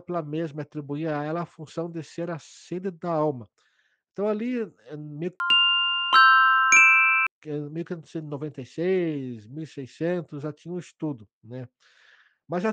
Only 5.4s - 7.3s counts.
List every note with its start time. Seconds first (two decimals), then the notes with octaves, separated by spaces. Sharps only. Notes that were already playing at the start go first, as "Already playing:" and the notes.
Already playing: C6 F6
5.50 F7
6.13 C6 E6 G6
6.72 D7
6.76 E7